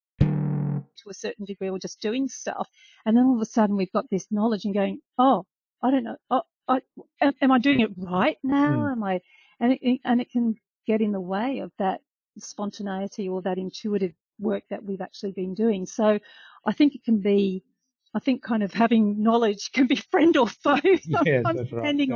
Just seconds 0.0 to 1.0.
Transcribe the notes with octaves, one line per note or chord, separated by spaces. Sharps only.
C#3 F#3 A3 A#3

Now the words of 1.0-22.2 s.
to a certain degree or just doing stuff. And then all of a sudden we've got this knowledge and going, oh, I don't know. Oh, I, am I doing it right now? Mm. Am I, and it, and it can get in the way of that spontaneity or that intuitive work that we've actually been doing. So I think it can be I think kind of having knowledge can be friend or foe, yes, depending right, yeah.